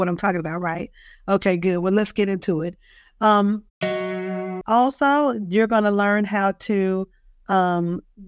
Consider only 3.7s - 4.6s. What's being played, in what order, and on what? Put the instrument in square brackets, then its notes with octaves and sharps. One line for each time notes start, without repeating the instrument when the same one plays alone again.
[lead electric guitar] F#3 [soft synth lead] D#5